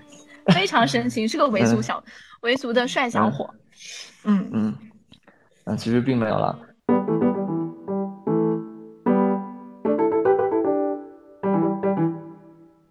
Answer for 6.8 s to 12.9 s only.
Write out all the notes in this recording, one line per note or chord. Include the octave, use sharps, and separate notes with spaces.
G3 B3
E3 A3
G3 B3
G3
E3
G3
E3 A3
G3 B3
A3 D4
E4 A4
E4 A4
G4 B4
G4 B4
E4 A4
D4 G4
G3
E3
G3
G3
E3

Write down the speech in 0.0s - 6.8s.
非常深情，是个维族小维族的帅小伙。嗯，嗯，嗯，嗯其实并没有了。